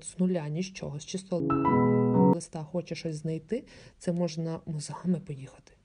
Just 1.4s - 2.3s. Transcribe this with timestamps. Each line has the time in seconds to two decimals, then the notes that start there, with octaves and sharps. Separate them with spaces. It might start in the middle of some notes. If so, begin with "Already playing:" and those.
Already playing: C#3 E3
1.50 E6
1.65 B2 G#3 B3 B5
2.12 C#3 F#3 B3